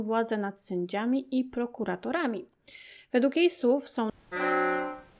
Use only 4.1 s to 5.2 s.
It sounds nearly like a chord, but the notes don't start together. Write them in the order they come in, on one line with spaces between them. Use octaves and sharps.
F#3 D4 C4